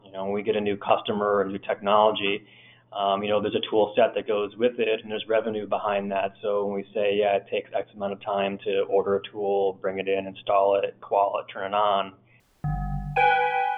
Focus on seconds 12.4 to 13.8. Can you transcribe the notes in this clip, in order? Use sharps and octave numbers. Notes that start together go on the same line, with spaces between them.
G1
B4 G5 G#5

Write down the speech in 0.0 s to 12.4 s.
You know, when we get a new customer or new technology, um, you know, there's a tool set that goes with it, and there's revenue behind that. So when we say, yeah, it takes X amount of time to order a tool, bring it in, install it, qual it, turn it on,